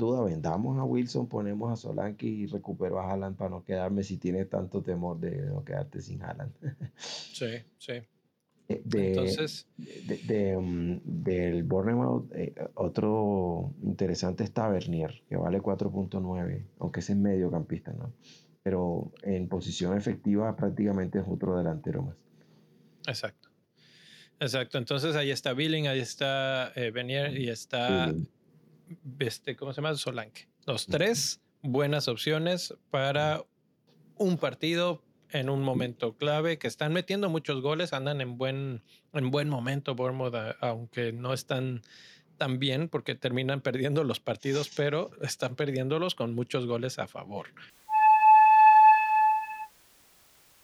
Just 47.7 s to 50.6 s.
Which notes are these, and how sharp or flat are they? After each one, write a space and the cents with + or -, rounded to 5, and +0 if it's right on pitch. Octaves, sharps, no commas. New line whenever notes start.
A5 -30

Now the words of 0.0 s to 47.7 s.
duda, vendamos a Wilson, ponemos a Solanke y recupero a Haaland para no quedarme si tienes tanto temor de no quedarte sin Haaland. Sí, sí. Eh, Entonces, de, um, del Bournemouth, eh, otro interesante está Bernier, que vale 4.9, aunque es en mediocampista, ¿no? Pero en posición efectiva prácticamente es otro delantero más. Exacto. Exacto, entonces ahí está Billing, ahí está eh, Benier y está, este, ¿cómo se llama? Solanke. Los tres buenas opciones para un partido en un momento clave, que están metiendo muchos goles, andan en buen, en buen momento, Bournemouth, aunque no están tan bien porque terminan perdiendo los partidos, pero están perdiéndolos con muchos goles a favor.